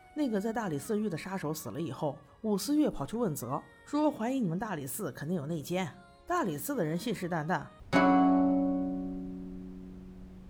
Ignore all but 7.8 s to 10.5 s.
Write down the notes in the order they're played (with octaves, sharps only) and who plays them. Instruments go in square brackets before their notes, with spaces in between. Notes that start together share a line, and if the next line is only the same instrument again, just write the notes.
[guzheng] F#3 C#4 D4 E4 F#4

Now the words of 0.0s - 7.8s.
那个在大理寺遇的杀手死了以后，武思月跑去问责，说怀疑你们大理寺肯定有内奸。大理寺的人信誓旦旦，